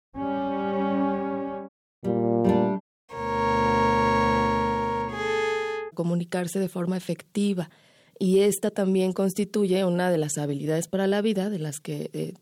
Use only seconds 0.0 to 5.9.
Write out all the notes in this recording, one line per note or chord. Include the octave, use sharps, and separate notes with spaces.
G3 C#4
A#2 G3
G3 A3 D4
D2 B2 A#4 C#5
G#4 A4